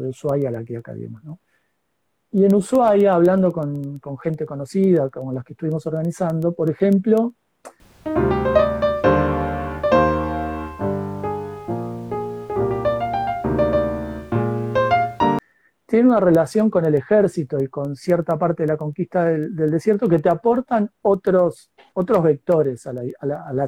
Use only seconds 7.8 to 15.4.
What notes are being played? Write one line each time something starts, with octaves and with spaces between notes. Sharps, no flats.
D#4
D2 C3 G3 F4
G4
C5
D#5
D5
D5
D#2 D3 G3 A#3 C5
D5
D#2 D#3 A#3 C5
G2 D3 G3
G#4
A#2 F3 A#3
G#4
G#4
C2 A#2 G3 A#3 G4
G4
D5
F5
G5
F5
D2 C3 D#3 A#3
D5
D5
A#2 G#3
C5
F5
D3 G3 A#3 A#5